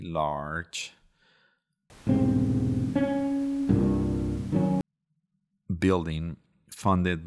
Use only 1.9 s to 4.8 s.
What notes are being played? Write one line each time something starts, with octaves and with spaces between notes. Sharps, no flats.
E1 C2 G#2 C4
C#4
C2 G2 A#2
D#3 F#3 C#4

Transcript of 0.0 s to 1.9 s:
large